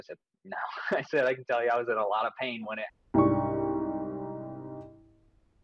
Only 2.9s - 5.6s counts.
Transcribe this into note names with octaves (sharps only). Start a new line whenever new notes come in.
C2 G#2 D4 C#6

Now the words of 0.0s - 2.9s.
I said, no. I said, I can tell you I was in a lot of pain when it